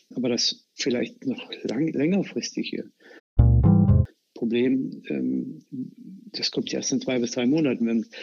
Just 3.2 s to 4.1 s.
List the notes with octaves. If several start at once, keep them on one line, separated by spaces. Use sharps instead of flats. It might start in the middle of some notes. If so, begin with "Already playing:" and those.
C#2 A#2
G#2 E3 G3
E2 G#2 C3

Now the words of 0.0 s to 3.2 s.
aber das vielleicht noch lang, längerfristige